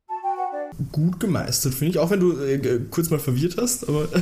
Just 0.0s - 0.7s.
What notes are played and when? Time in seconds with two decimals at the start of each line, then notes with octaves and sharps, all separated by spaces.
0.08 F#4 A5
0.22 F#4 G5
0.37 B4 F#5
0.51 D4 D5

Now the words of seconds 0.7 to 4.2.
gut gemeistert, finde ich. Auch wenn du äh, kurz mal verwirrt hast, aber.